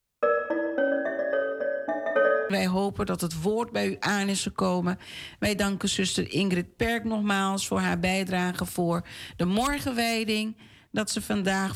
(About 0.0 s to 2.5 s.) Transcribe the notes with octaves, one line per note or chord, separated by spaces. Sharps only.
A#4 D5
E4 D5
C#4 C#5
D5
G4 E5
D5
A4 C#5
C#5 D5
D4 E5
E5
A4 C#5
D5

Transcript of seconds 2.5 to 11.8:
wij hopen dat het woord bij u aan is gekomen. Wij danken zuster Ingrid Perk nogmaals voor haar bijdrage voor de morgenwijding. Dat ze vandaag